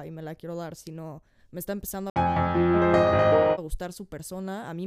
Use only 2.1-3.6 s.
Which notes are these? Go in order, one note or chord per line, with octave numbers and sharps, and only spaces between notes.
F2 G#5
F2
F3
G#3
C5
G#1 D#5
D#5
G#1
D#5
G#2 A#4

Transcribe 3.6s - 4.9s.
a gustar su persona, a mí